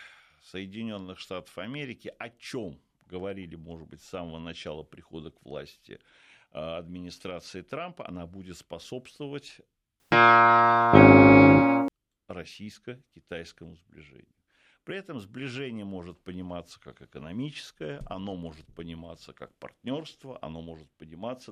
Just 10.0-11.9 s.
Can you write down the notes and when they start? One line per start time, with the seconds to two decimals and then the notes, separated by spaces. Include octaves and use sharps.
10.12 A#2
10.93 G#1 C#4